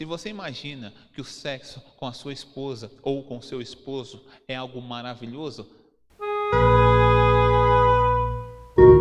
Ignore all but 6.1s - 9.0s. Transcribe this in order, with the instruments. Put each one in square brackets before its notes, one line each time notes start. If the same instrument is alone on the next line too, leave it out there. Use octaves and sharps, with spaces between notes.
[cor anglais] G#4
[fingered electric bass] A#1 [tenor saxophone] B4
[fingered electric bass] E1 A1 D2 [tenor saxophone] D#3 [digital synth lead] F#4 [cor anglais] A#4